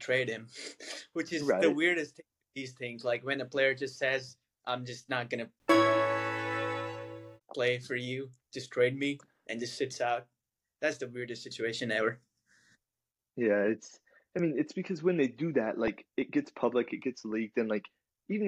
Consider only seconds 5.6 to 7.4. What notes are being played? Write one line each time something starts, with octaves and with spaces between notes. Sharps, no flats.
A2 C#4 E4 A4 B4 C#5 G#6